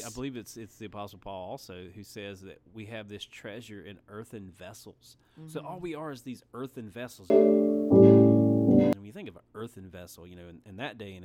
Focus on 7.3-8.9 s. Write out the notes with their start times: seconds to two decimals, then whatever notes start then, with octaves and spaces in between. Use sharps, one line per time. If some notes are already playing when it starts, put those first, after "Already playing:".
Already playing: A3 D4 G4 C#5 E5
7.90 A2 G3 C#4 G4
8.67 G3 B3 D4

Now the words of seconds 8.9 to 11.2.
And when you think of an earthen vessel, you know, in, in that day and